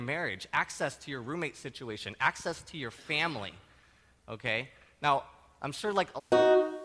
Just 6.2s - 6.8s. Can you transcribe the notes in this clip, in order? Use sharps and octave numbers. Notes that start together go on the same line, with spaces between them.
D#4 F#4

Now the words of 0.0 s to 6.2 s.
marriage, access to your roommate situation, access to your family, okay? Now, I'm sure like a